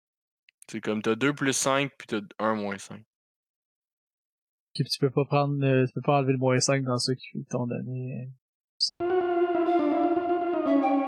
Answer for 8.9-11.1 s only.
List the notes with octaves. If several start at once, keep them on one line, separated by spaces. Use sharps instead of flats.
F4
F#4
F4
E4
F4 F5
D4
E4
F4
F4
F4
F4
D#4
C#4 E5
G5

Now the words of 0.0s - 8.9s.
C'est comme t'as 2 plus 5, puis t'as 1 moins 5. Puis tu peux pas prendre, le- tu peux pas enlever le moins 5 dans ceux qui t'ont donné.